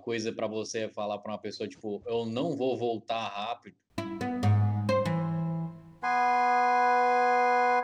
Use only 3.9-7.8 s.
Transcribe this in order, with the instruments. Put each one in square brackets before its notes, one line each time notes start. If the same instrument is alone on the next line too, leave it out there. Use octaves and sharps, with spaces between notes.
[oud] E4
B3
G#2
C5
E3
[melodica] B3 B4 G#5 C6